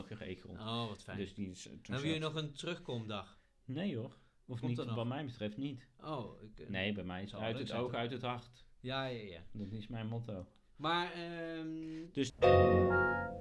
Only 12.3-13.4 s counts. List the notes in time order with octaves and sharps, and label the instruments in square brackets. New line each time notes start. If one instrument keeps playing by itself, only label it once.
[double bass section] F#1 F2 [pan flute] F#4 [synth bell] B4 C5 F5 [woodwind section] D#5
[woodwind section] G#5 A#5 F6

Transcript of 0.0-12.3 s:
geregeld. Oh, wat fijn. Dus die is, Hebben jullie zat- nog een terugkomdag? Nee hoor. Of Komt niet, wat mij betreft niet. Oh, ik, eh, Nee, bij mij is zou uit het oog, uit het hart. Ja, ja, ja. Dat is mijn motto. Maar, ehm Dus